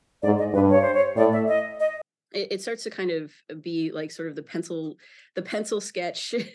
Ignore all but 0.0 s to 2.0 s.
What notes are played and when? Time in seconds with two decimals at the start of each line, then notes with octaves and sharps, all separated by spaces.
0.22 G#2 D5
0.38 D#5
0.54 G2 B4
0.70 C#5
0.82 C5
0.94 C#5
1.17 A2 D5
1.32 E5
1.48 D#5
1.80 D#5